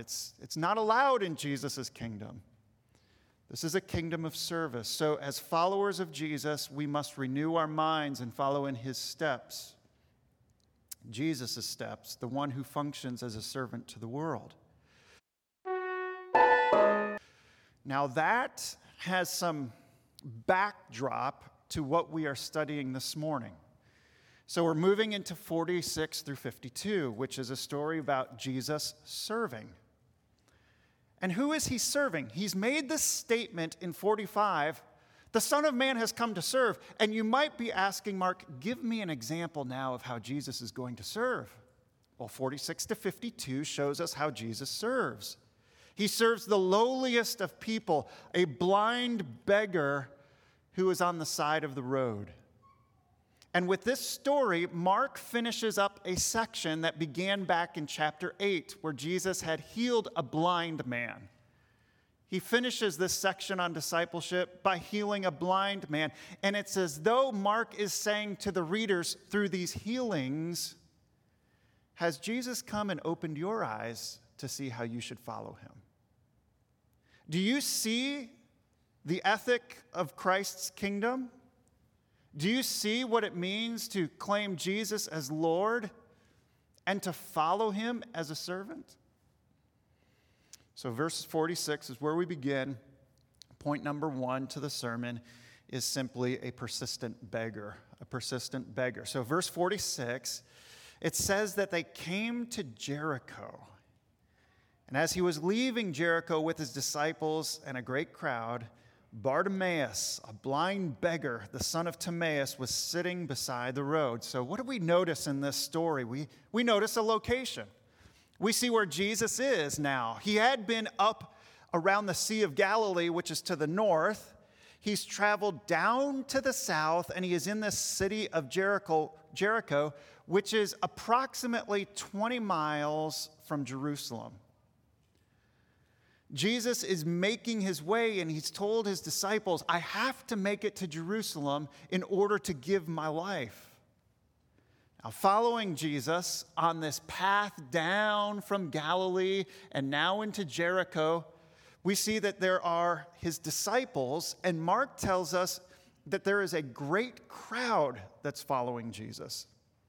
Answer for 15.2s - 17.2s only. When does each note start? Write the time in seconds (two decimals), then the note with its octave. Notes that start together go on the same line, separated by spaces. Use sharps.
15.66 F#4
16.35 B4 A5
16.73 G#3 D#5